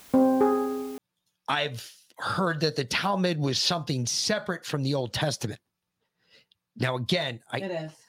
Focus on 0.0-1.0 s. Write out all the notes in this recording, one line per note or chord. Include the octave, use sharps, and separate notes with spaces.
C4
G#4